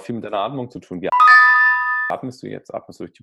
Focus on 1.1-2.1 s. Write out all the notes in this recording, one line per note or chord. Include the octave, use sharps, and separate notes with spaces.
B5
D#6
A6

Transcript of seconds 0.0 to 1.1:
viel mit deiner Atmung zu tun. Wie